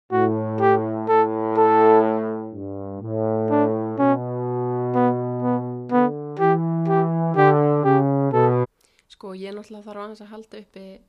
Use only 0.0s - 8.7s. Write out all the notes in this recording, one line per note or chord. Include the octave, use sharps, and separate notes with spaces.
A2 F#4
G4
A2 A4
A4
G2
A2
D4
B2 C#4
B3
B3
D3 B3
E3 G4
G4
D3 G4
C#3 G4
B2 A4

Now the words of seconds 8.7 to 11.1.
Sko, ég náttúrulega þarf aðeins að halda uppi